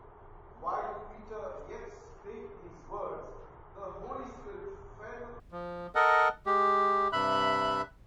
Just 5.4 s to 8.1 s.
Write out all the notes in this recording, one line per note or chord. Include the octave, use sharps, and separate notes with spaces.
F3
A4 A#4 D#5 F#5
G#3 G4
G2 C3 E5 B5 F#6